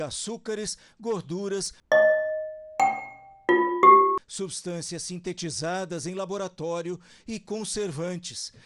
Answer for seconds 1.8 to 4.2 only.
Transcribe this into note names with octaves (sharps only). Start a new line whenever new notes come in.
D#5
G5
F4
G4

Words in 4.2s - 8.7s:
substâncias sintetizadas em laboratório e conservantes.